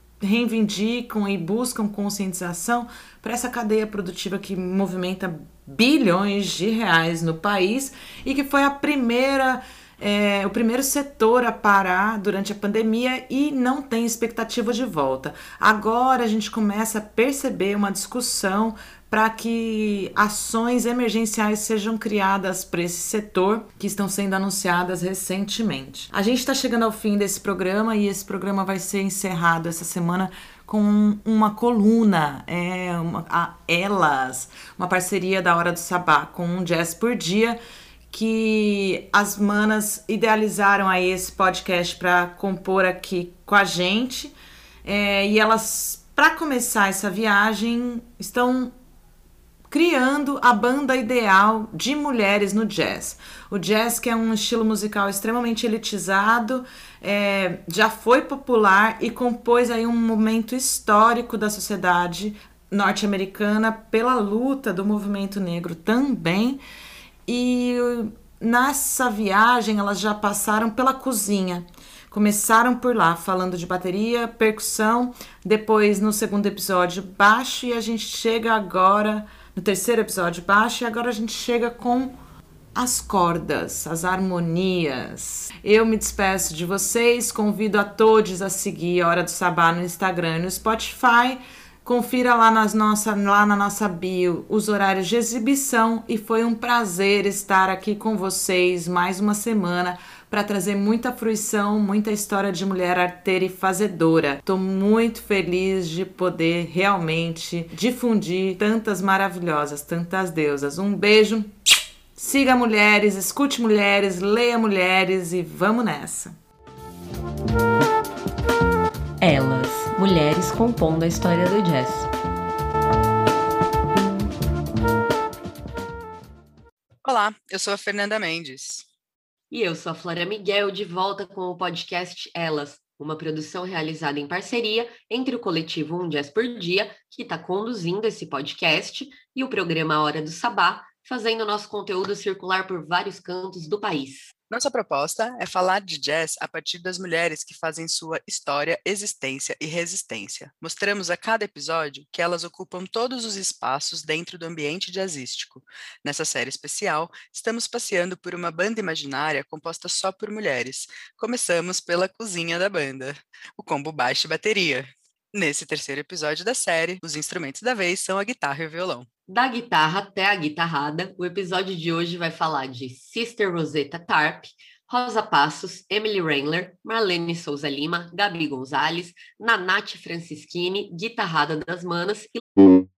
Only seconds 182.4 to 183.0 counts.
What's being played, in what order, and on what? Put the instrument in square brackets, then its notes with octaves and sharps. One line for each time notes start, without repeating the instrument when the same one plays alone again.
[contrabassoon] G2
F#2